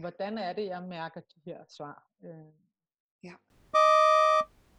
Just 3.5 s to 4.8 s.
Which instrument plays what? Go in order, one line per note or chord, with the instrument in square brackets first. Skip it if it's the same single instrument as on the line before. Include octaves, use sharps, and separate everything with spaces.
[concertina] D#5 D6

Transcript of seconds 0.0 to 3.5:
Hvordan er det, jeg mærker de her svar? Øh, Ja.